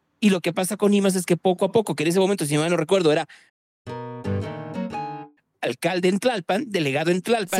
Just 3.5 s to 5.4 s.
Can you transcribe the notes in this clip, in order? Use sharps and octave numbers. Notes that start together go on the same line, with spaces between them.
B2 A#4
G2 B2 D3 G3
A#2 D3 D#3 F#3 A3
F#3 A#3 C4
D3 D#3 C#5 G#5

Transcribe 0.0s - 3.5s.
y lo que pasa con IMAS es que poco a poco, que en ese momento, si mal no recuerdo, era